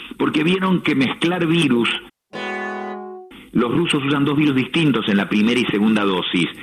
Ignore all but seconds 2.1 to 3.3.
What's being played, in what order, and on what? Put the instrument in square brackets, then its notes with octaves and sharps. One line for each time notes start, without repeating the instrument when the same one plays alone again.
[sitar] A2 B3 [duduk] G#3 [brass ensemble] F#4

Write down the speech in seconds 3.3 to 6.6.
los rusos usan dos virus distintos en la primera y segunda dosis,